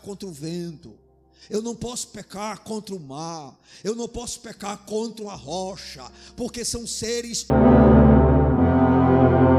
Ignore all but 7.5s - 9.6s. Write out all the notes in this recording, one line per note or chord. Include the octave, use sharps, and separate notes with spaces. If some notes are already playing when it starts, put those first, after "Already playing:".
Already playing: D2 C3
B3
F2 C3 B3